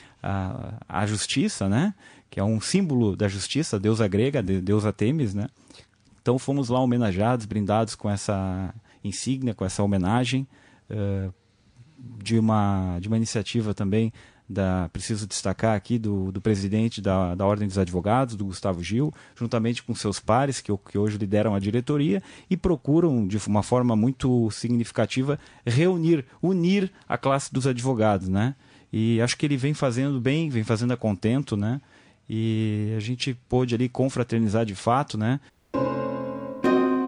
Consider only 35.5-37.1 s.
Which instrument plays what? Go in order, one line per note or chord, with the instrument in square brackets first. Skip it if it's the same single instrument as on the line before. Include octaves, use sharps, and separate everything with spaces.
[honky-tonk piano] F1 C#4 C5
[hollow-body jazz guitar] C4 D#5 [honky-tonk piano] F#4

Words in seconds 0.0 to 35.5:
a, a justiça, né, que é um símbolo da justiça, deusa grega, de, deusa Temis, né. Então fomos lá homenageados, brindados com essa insígnia, com essa homenagem uh, de uma de uma iniciativa também da, preciso destacar aqui do, do presidente da, da Ordem dos Advogados, do Gustavo Gil, juntamente com seus pares, que, que hoje lideram a diretoria, e procuram, de uma forma muito significativa, reunir, unir a classe dos advogados, né? E acho que ele vem fazendo bem, vem fazendo a contento, né? E a gente pôde ali confraternizar de fato, né?